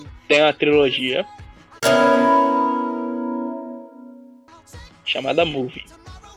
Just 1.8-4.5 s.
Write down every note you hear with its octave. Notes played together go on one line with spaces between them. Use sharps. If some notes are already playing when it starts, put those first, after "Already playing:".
B3 C#4 E4 A#4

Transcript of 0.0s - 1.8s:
tem uma trilogia